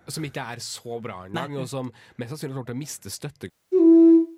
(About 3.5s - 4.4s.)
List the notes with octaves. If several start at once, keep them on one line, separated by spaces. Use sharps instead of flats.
F#4
E4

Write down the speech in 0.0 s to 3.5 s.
Som ikke er så bra engang, og som mest sannsynlig kommer til å miste støtte